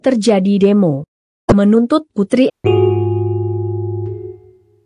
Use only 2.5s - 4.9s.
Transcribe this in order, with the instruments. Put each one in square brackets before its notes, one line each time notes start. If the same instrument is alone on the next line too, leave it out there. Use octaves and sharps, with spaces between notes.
[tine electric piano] G#2 F4 F#4 G#4